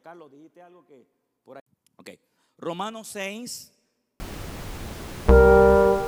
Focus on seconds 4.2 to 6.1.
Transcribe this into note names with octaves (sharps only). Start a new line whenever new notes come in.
C2 G3 A#4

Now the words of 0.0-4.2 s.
Carlos, dijiste algo que por ahí. Ok. Romanos 6,